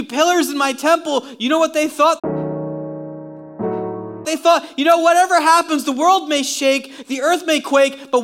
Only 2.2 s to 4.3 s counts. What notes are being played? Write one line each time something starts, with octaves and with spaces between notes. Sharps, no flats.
D#3 F#3 A3 C#4
A2 F#3 A3 D#4 F#4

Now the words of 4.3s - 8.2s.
They thought, you know, whatever happens, the world may shake, the earth may quake, but